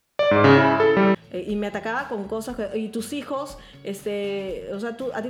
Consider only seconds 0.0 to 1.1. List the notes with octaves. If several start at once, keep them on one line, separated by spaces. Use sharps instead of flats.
D5
G#2
C#3
E4
A4
G3